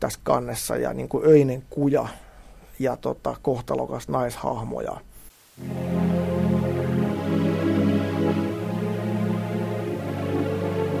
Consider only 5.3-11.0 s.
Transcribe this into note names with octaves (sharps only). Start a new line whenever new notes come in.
F2 C3 F3 G#3
G2 E3 G#3 C#4 E4
A2 F3 G#3
G2 D3 F3 A3 C#4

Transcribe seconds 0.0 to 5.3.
tässä kannessa ja niin kuin öinen kuja ja tota, kohtalokas naishahmo ja,